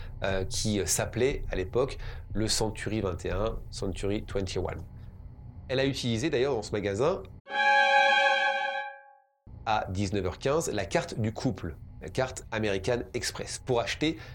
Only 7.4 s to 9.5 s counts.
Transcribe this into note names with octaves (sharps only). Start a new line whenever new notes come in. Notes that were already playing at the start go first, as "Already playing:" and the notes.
C#5 G5 G#5